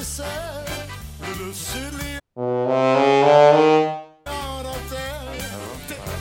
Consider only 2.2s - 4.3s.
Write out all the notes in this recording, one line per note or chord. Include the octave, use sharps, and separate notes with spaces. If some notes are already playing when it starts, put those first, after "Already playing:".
B2
C3
C#3
D3
D#3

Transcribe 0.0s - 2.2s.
vaisselle, le lit